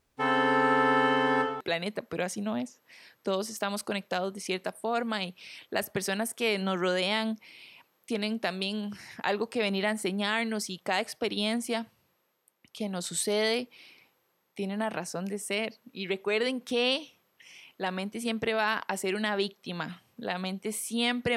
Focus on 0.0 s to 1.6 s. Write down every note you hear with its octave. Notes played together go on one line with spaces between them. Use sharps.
C#3 C4 A4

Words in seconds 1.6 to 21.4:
planeta, pero así no es. Todos estamos conectados de cierta forma y las personas que nos rodean tienen también algo que venir a enseñarnos y cada experiencia que nos sucede tiene una razón de ser. Y recuerden que la mente siempre va a ser una víctima, la mente siempre